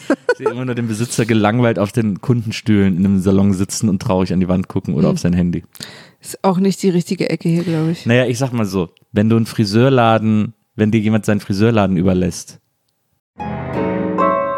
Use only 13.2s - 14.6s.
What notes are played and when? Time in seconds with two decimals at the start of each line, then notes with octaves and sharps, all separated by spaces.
13.40 E2 G#2 C3 G#5
13.73 F#3 D#4 A4
14.18 C5 C#5 E5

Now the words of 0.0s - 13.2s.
Ich sehe immer nur den Besitzer gelangweilt auf den Kundenstühlen in einem Salon sitzen und traurig an die Wand gucken oder Mhm. auf sein Handy. ist auch nicht die richtige Ecke hier, glaube ich. Naja, ich sag mal so, wenn du einen Friseurladen, wenn dir jemand seinen Friseurladen überlässt